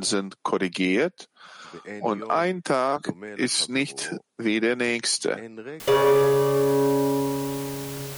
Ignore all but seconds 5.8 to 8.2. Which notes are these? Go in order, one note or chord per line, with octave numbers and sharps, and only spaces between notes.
C#3 D5